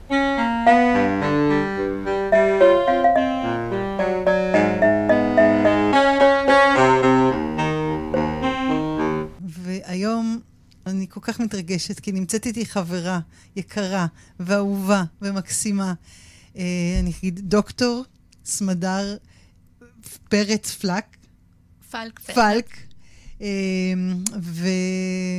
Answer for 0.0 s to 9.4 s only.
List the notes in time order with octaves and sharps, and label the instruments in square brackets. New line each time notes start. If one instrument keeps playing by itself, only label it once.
[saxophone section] C#4
A#3
[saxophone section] B3 [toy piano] F5
[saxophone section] G2
D3
G3
G2
G3
[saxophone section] G3 [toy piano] E5
[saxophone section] F4 [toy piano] C#5
[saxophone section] C4 [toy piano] F5
[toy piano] F5
[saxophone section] C4 [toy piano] D#5
[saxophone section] A#2
G3
[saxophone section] F#3 [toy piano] D5
[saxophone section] F#3 [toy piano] D5
[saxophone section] G#2 [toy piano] D#5
[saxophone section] G#2 [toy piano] E5
[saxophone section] B3 [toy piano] D#5
[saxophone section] G#2 [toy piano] E5
[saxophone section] G#3 [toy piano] D#5
[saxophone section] C#4
[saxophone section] C#4 [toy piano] C#5
[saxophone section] C#4 [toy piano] C5
[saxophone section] C3
C3
D#2
D#3
D#2
[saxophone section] D#2 [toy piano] C5
[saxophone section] C4
D#3
D#2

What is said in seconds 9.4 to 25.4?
והיום אני כל כך מתרגשת, כי נמצאת איתי חברה יקרה ואהובה ומקסימה. אה, אני אגיד דוקטור סמדר פרץ פלק. פלק. פלק. אה, ו...